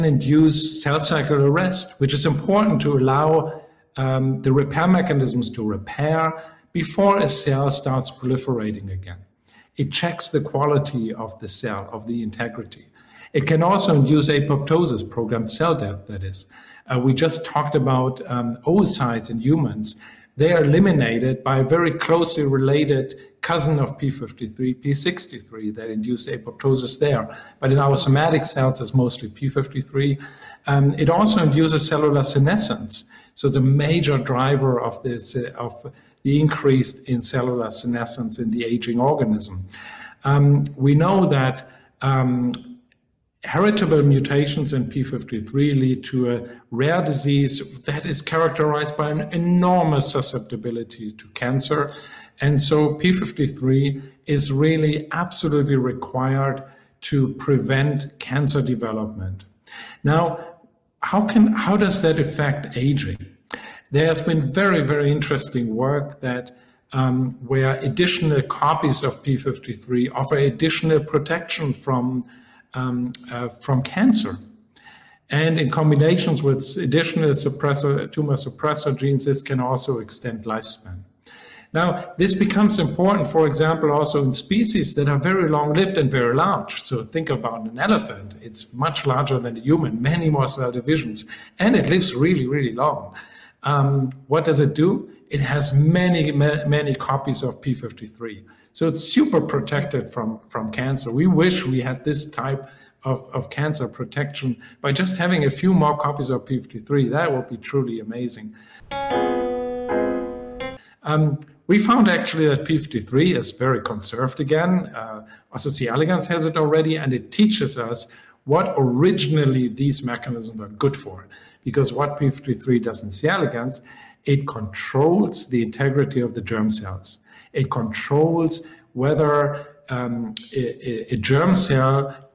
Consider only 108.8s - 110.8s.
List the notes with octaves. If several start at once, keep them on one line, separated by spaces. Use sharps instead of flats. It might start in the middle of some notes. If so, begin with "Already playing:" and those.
C#4
G#3 B3 C4 F4 G#4 B4
G#3 C4 F4 G#4 B4
C4